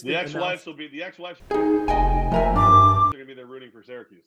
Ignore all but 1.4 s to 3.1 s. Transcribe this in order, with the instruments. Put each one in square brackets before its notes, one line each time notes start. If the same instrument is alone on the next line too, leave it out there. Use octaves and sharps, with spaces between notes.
[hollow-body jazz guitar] D#4 G#4
[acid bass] F1 [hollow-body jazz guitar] D#5 G5 G#5
[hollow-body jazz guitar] A2 A#4 G#5 [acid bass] F3 [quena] E5
[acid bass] G2 [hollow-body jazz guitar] D4 [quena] D6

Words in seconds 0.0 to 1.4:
the ex-wives will be the ex-wives